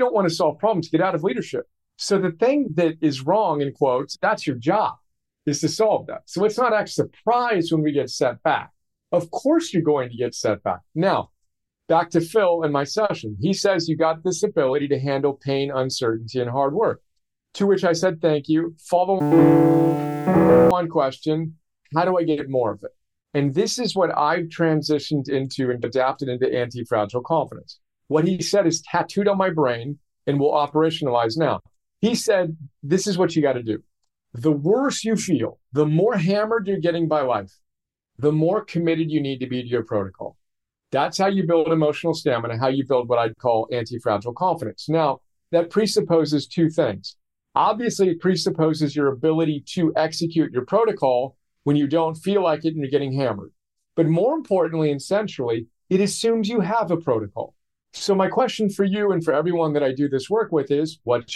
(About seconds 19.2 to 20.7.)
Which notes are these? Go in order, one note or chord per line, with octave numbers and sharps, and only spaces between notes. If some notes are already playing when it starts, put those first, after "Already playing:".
Already playing: D3
E3
D3
F#3
E2 E3
B2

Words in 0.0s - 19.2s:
don't want to solve problems, get out of leadership. So the thing that is wrong in quotes, that's your job is to solve that. So it's not a surprised when we get set back. Of course you're going to get set back. Now, back to Phil in my session. He says you got this ability to handle pain, uncertainty, and hard work. To which I said, thank you. Follow